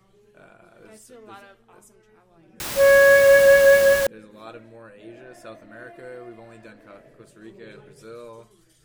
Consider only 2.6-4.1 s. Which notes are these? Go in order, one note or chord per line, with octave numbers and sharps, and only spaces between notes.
C#5